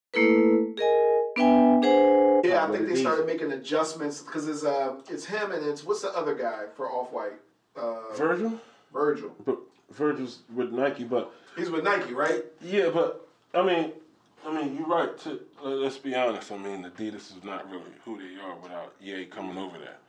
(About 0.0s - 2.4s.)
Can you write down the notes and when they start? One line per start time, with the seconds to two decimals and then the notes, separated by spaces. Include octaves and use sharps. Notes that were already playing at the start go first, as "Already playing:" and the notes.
0.14 A3 A#3 E4 A4 B4
0.77 G#4 A#4 D#5 G#5
1.36 B3 D4 B4 E5 G5 G#5
1.82 D4 G#4 B4 C5 F#5 G#5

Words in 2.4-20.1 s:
yeah, I think they Adidas. started making adjustments because it's uh it's him and it's what's the other guy for Off White, uh, Virgil? Virgil. But Virgil's with Nike, but He's with Nike, right? yeah, but I mean, I mean, you're right. To uh, let's be honest. I mean, Adidas is not really who they are without Ye coming over there.